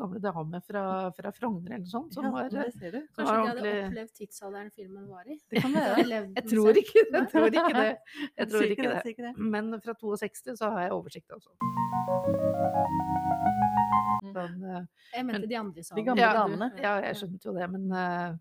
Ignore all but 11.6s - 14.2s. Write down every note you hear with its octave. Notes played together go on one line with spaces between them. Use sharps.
C3 F#3 A#3 C6
A#5
F#5
C#5
G#2 F3 G#3 C4 D#4 C#5
C#5
D#5
F5
F#5
G#5
F2 D#3 F#3 C4 D#4 A#5
F#5
F#5
F5
C2 A#2 G#3 F#5
G#5
A#5
C6